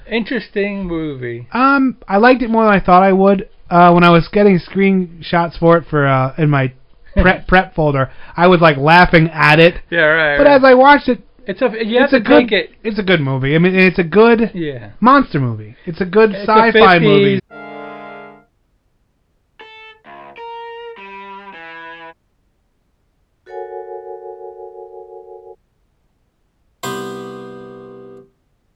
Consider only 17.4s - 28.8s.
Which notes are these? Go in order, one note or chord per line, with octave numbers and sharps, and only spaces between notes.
D3 G#3 A#4 E5 F5
A4
C#2
A#4
G3
E3
F#4 A4 A#4 C#5 F#5 G#5
C2 B3 B4 C5 C6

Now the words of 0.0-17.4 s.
Interesting movie. Um, I liked it more than I thought I would. Uh, when I was getting screenshots for it for uh in my prep prep folder, I was like laughing at it. Yeah. Right. But right. as I watched it, it's a you have it's to a good take it. it's a good movie. I mean, it's a good Yeah. monster movie. It's a good It's sci-fi a 50s movie.